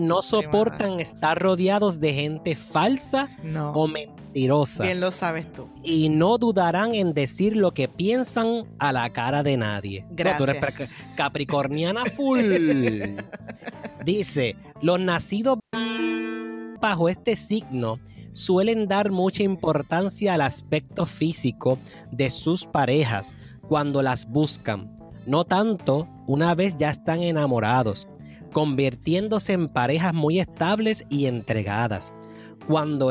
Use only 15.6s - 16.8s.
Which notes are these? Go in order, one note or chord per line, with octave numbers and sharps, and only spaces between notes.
A3 A#3
E4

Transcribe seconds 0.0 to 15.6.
no soportan estar rodeados de gente falsa No. o mentirosa Bien lo sabes tú. y no dudarán en decir lo que piensan a la cara de nadie. No, tú eres Gracias. capricorniana full. Dice, los nacidos